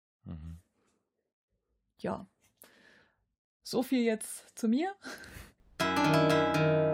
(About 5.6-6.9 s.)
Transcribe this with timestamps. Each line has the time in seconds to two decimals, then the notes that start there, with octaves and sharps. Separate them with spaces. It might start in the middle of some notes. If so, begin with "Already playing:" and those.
5.80 F#2 E4
5.96 D4
6.04 D#3
6.13 E4
6.29 F#2 E4
6.54 D#3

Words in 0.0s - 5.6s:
Mhm. Ja. So viel jetzt zu mir.